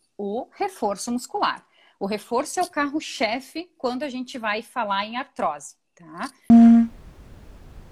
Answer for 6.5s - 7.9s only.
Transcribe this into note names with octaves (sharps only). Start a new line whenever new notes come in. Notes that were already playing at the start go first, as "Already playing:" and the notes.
Already playing: A#3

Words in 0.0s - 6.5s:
o reforço muscular. O reforço é o carro-chefe quando a gente vai falar em artrose, tá?